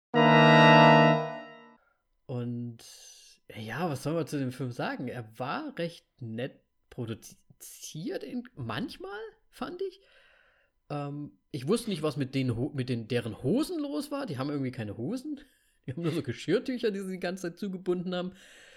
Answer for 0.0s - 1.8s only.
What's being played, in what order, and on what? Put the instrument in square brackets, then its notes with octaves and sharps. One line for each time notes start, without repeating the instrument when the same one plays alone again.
[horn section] D#3 A#3 D4 B4 E5 A#5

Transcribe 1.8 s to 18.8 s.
Und ja, was soll man zu dem Film sagen? Er war recht nett produziert, in, manchmal, fand ich. Ähm, ich wusste nicht, was mit, den, mit den, deren Hosen los war. Die haben irgendwie keine Hosen. Die haben nur so Geschirrtücher, die sie die ganze Zeit zugebunden haben.